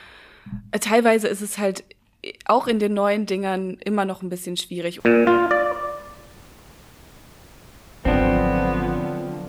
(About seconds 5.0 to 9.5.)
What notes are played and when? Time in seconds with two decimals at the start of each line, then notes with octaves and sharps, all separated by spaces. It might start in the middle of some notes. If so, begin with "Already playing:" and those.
5.05 A#2
5.27 F4
5.51 D5
8.05 G#1 D3 F3 F#3 B3 C4 D4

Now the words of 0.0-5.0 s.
Äh, Teilweise ist es halt äh, auch in den neuen Dingern immer noch ein bisschen schwierig.